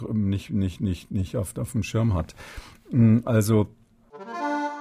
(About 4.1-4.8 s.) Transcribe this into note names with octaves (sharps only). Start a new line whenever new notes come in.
D3
G3
A#3
F4
D4